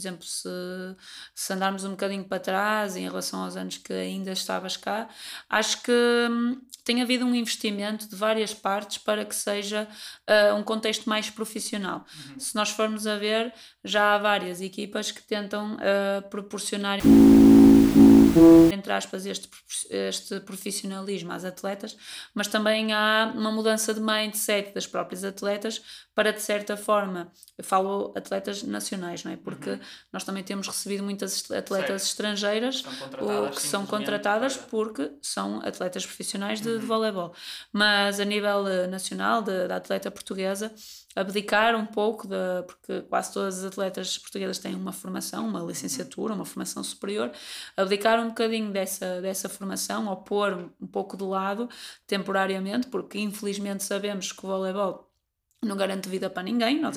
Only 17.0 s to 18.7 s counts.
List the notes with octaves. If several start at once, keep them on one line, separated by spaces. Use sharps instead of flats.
A1
A1
E3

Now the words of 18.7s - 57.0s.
entre aspas, este, este profissionalismo às atletas, mas também há uma mudança de mindset das próprias atletas para, de certa forma, eu falo atletas nacionais, não é? Porque uhum. nós também temos recebido muitas atletas certo. estrangeiras que são contratadas para... porque são atletas profissionais de, uhum. de voleibol. Mas a nível eh, nacional da atleta portuguesa abdicar um pouco da porque quase todas as atletas portuguesas têm uma formação, uma licenciatura, uma formação superior, abdicar um bocadinho dessa dessa formação ou pôr um pouco de lado temporariamente, porque infelizmente sabemos que o voleibol não garante vida para ninguém. Nós,